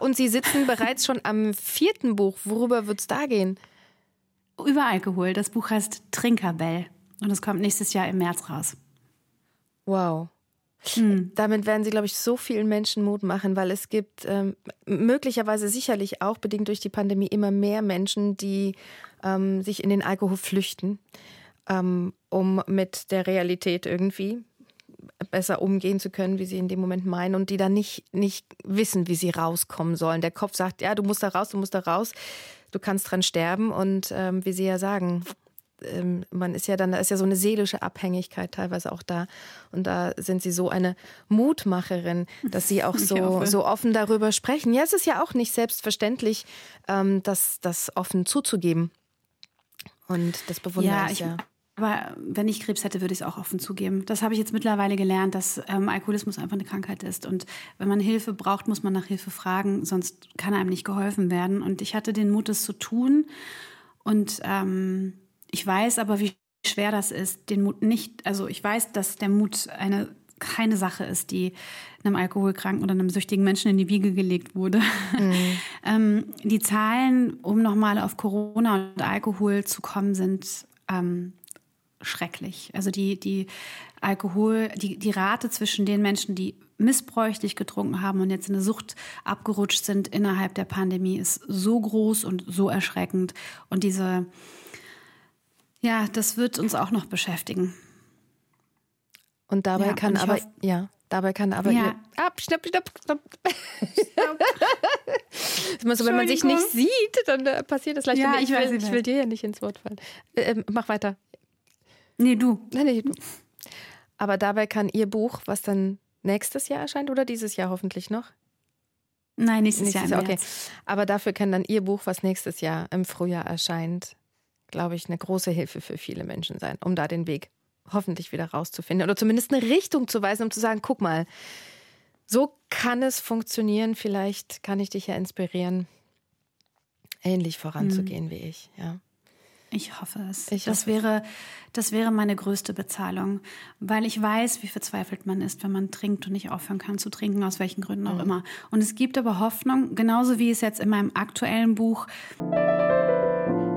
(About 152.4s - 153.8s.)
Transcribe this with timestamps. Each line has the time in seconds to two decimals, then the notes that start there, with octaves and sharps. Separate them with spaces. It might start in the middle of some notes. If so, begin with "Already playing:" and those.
Already playing: D3 F3 B3 E4
152.52 E5
152.56 D5
152.68 E5
152.79 D5
152.90 C5
153.02 C5
153.08 B4
153.23 B4
153.46 A2 F3 B3 D4 F4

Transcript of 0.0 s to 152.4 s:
Und Sie sitzen bereits schon am vierten Buch. Worüber wird es da gehen? Über Alkohol. Das Buch heißt Trinkerbell. Und es kommt nächstes Jahr im März raus. Wow. Hm. Damit werden Sie, glaube ich, so vielen Menschen Mut machen, weil es gibt ähm, möglicherweise sicherlich auch bedingt durch die Pandemie immer mehr Menschen, die ähm, sich in den Alkohol flüchten ähm, um mit der Realität irgendwie besser umgehen zu können, wie sie in dem Moment meinen und die dann nicht, nicht wissen, wie sie rauskommen sollen. Der Kopf sagt, ja, du musst da raus, du musst da raus, du kannst dran sterben und ähm, wie sie ja sagen, ähm, man ist ja dann, da ist ja so eine seelische Abhängigkeit teilweise auch da. Und da sind sie so eine Mutmacherin, dass sie auch so, so offen darüber sprechen. Ja, es ist ja auch nicht selbstverständlich, ähm, das, das offen zuzugeben. Und das bewundere ja, ich, ja. Aber wenn ich Krebs hätte, würde ich es auch offen zugeben. Das habe ich jetzt mittlerweile gelernt, dass ähm, Alkoholismus einfach eine Krankheit ist. Und wenn man Hilfe braucht, muss man nach Hilfe fragen, sonst kann einem nicht geholfen werden. Und ich hatte den Mut, es zu tun. Und ähm, ich weiß aber, wie schwer das ist, den Mut nicht, also ich weiß, dass der Mut eine keine Sache ist, die einem alkoholkranken oder einem süchtigen Menschen in die Wiege gelegt wurde. Mhm. ähm, die Zahlen, um nochmal auf Corona und Alkohol zu kommen, sind ähm, schrecklich. Also die, die Alkohol, die, die Rate zwischen den Menschen, die missbräuchlich getrunken haben und jetzt in eine Sucht abgerutscht sind innerhalb der Pandemie, ist so groß und so erschreckend. Und diese, ja, das wird uns auch noch beschäftigen. Und dabei ja, kann und aber, hoffe, ja, dabei kann aber ja. ihr, ab, schnapp, schnapp, schnapp. Immer so, wenn man sich nicht sieht, dann äh, passiert das leicht. Ja, ich, will, ich will dir ja nicht ins Wort fallen. Äh, ähm, mach weiter. Nee, du. Nee, nee, du. Aber dabei kann ihr Buch, was dann nächstes Jahr erscheint oder dieses Jahr hoffentlich noch? Nein, nächstes, nächstes Jahr. Jahr okay. Aber dafür kann dann ihr Buch, was nächstes Jahr im Frühjahr erscheint, glaube ich, eine große Hilfe für viele Menschen sein, um da den Weg hoffentlich wieder rauszufinden oder zumindest eine Richtung zu weisen, um zu sagen, guck mal, so kann es funktionieren. Vielleicht kann ich dich ja inspirieren, ähnlich voranzugehen mhm. wie ich. Ja. Ich hoffe es. Ich das hoffe. wäre, das wäre meine größte Bezahlung, weil ich weiß, wie verzweifelt man ist, wenn man trinkt und nicht aufhören kann zu trinken, aus welchen Gründen auch mhm. immer. Und es gibt aber Hoffnung, genauso wie es jetzt in meinem aktuellen Buch